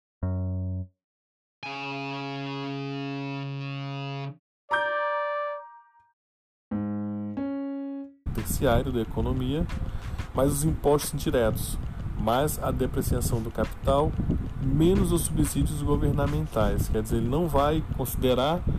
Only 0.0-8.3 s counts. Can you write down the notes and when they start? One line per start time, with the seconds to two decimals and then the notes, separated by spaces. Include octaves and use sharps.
0.23 F#2
1.63 C#3 G#5
4.71 D5 A#5 D6 G6
6.71 G#2
7.37 C#4